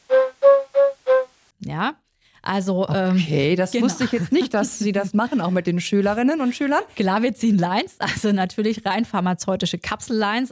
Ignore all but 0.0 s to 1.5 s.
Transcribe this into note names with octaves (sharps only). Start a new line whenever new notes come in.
C5
C#5
C#5
C5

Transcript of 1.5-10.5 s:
Ja, also ähm, okay, das genau. wusste ich jetzt nicht, dass Sie das machen, auch mit den Schülerinnen und Schülern. Klar, wir ziehen Lines, also natürlich rein pharmazeutische Kapsellines.